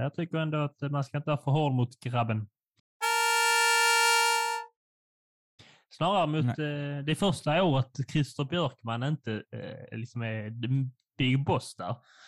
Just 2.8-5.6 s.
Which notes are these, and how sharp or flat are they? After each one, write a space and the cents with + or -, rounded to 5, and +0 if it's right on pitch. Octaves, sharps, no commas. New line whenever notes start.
A#4 +0 A5 +0